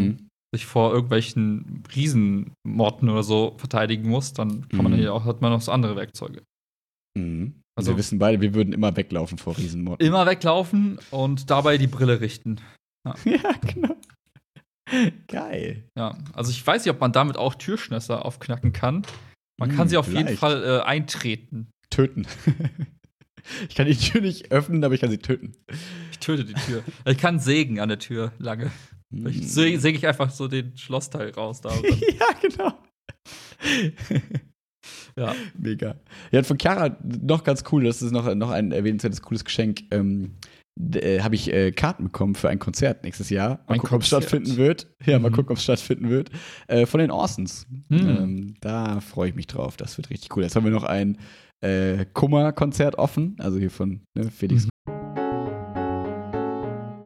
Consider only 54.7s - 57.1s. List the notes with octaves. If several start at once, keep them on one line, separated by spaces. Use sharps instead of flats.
D3 G#3
D3
C#4 F#4 A4
B2
G#2 G#3
G2
F#2 C#4 F#4 A4
F#2
G2 G#3
A2 C#4 F#4 A4
A#2 G#3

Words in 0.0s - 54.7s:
mhm sich vor irgendwelchen Riesenmotten oder so verteidigen muss, dann kann man mhm. ja auch, hat man noch so andere Werkzeuge. Mhm. Also wir wissen beide, wir würden immer weglaufen vor Riesenmotten. Immer weglaufen und dabei die Brille richten. Ja, ja genau. Geil. Ja, also ich weiß nicht, ob man damit auch Türschnässer aufknacken kann. Man kann hm, sie auf vielleicht. jeden Fall äh, eintreten. Töten. ich kann die Tür nicht öffnen, aber ich kann sie töten. Ich töte die Tür. ich kann sägen an der Tür lange. Ich säge säg ich einfach so den Schlossteil raus da. ja, genau. ja. Mega. Ja, von Chiara noch ganz cool, das ist noch, noch ein erwähnenswertes cooles Geschenk. Ähm, äh, habe ich äh, Karten bekommen für ein Konzert nächstes Jahr. Mal ein gucken, ob es stattfinden wird. Ja, mhm. mal gucken, ob es stattfinden wird. Äh, von den Orsons. Mhm. Ähm, da freue ich mich drauf. Das wird richtig cool. Jetzt haben wir noch ein äh, Kummer-Konzert offen, also hier von ne, Felix mhm.